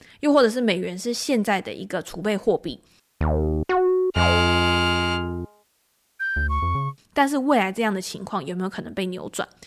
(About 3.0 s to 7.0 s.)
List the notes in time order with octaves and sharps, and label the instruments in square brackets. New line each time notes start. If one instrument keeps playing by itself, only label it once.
[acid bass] D#2
F#4
[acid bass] F2 [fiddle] G#3 F6
[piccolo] G6
[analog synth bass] D2
[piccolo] C#6
[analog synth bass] F2
C#3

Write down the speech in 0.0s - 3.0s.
又或者是美元是现在的一个储备货币？